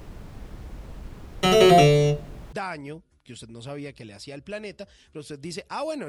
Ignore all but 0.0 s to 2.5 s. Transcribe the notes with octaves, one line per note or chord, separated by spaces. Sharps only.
F#3
A3
F#3
F3
D3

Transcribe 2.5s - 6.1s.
daño que usted no sabía que le hacía al planeta, pero usted dice, ah bueno,